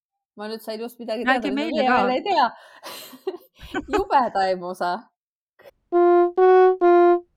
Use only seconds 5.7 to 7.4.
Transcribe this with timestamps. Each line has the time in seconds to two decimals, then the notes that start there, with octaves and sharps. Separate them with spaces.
5.93 F4
6.38 F#4
6.82 F4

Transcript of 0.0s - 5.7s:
ma nüüd sain just midagi Räägi teada, mida meile ka. jubedaim osa,